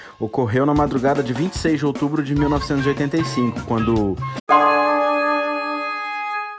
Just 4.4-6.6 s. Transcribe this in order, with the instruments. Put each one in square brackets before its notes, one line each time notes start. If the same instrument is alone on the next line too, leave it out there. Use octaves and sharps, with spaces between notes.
[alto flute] D4 [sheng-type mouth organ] G#4 G#5 [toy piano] A4 F#5 C6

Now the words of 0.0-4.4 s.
ocorreu na madrugada de 26 de outubro de 1985, quando